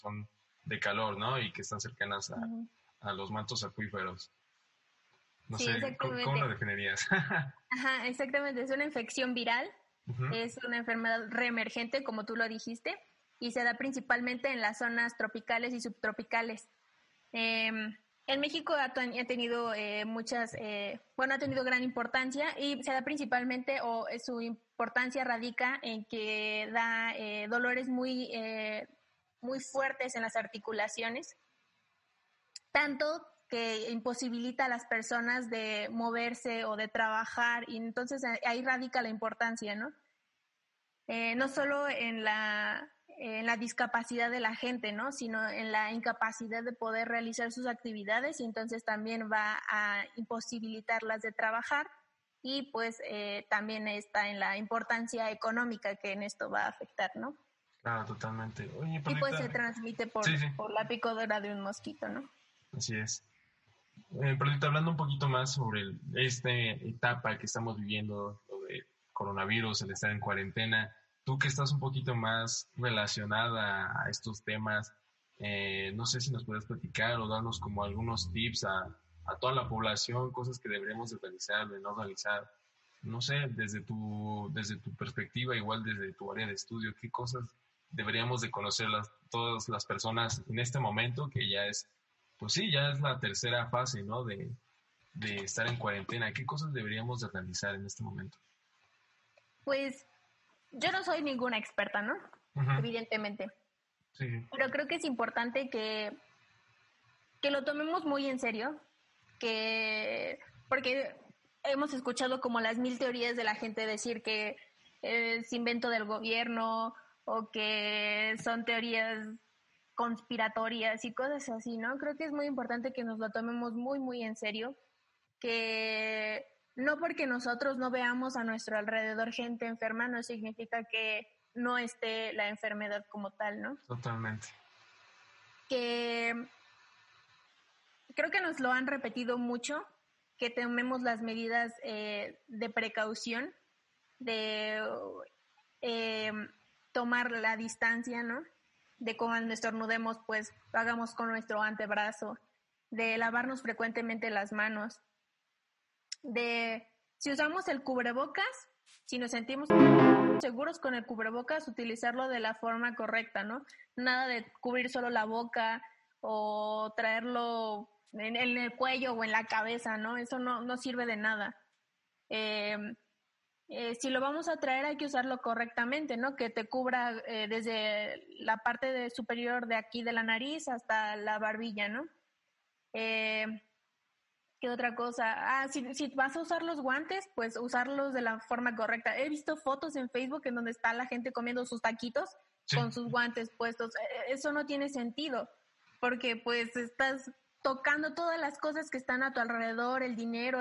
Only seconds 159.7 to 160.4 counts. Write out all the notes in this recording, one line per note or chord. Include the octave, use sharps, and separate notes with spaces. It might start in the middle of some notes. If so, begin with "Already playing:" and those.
Already playing: F3 G#3 E4 G#4
C#3
C3